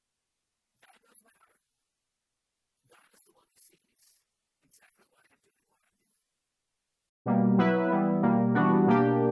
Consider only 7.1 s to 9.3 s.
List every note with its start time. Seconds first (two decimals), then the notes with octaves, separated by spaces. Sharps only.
7.26 B2 G3 A#3
7.58 F#3 B3 E4 B4 E5
7.90 E3 G3 B3 E4
8.22 B2 G3 A#3
8.54 E3 G3 B3 D4 F#4
8.87 B2 A#3 D4 G4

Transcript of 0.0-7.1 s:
God knows my heart. God is the one who sees exactly what I'm doing, what I'm doing.